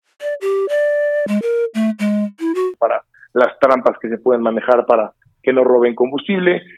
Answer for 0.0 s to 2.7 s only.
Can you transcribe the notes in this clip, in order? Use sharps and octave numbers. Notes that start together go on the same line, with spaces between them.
D5
G4
D5
G#3
A#4
A3
G#3
E4
F#4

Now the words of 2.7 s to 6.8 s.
para las trampas que se pueden manejar para que no roben combustible,